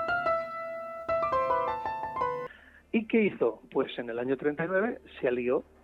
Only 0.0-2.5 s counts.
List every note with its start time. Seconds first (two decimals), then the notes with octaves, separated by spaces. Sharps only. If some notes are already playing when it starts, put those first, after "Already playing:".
Already playing: E5 E6
0.08 F5 F6
0.26 E5 E6
1.09 E5 E6
1.23 D6
1.32 C5 C6
1.50 B4 B5
1.68 A5
1.86 A5
2.03 A5
2.16 C6
2.21 B4 B5